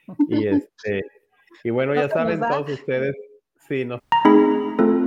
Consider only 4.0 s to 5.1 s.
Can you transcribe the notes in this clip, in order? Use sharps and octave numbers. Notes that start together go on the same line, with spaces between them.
A#5
A3 C4 D#4 G#4 B5
A3 C4 F4 A4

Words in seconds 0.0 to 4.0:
Y este, y bueno, ya saben todos ustedes, sí, no